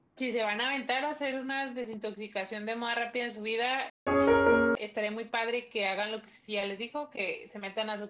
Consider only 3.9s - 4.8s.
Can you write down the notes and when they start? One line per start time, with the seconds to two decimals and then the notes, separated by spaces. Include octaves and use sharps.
4.07 C#4 G#4 C#5
4.27 A#4
4.46 A#3 A#4